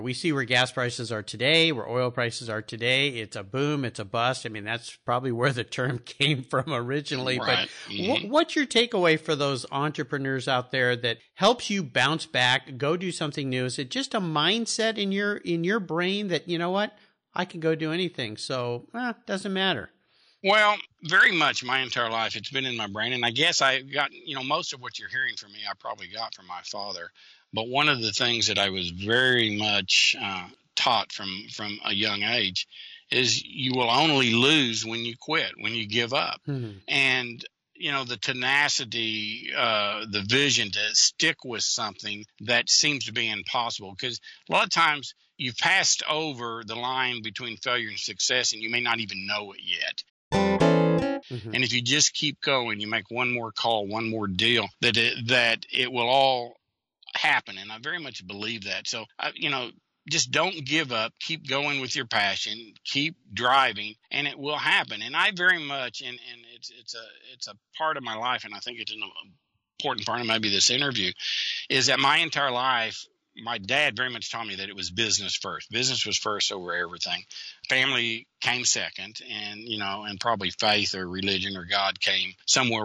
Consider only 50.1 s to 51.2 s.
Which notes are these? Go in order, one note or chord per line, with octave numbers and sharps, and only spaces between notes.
F2 G#2 G3 C4 B4 A5
E3 B3 C#4 A4 C5 D5
C4 C#4